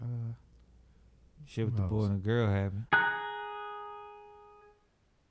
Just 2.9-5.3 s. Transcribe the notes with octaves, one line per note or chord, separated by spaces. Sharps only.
G#4 A#5 F#6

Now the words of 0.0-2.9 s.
Uh, Shit with the boy and the girl happened.